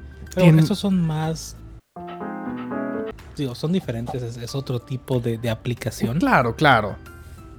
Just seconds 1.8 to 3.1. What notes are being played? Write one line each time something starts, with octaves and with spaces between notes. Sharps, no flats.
F3
G#3 C4 D#4 G#4
B2
G#3 C#4 E4
A3